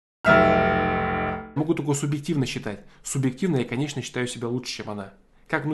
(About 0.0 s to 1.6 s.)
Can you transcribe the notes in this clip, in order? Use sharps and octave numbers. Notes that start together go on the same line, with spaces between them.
F1 B1 E5 F6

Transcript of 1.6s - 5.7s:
могу только субъективно считать. Субъективно я, конечно, считаю себя лучше, чем она. Как ну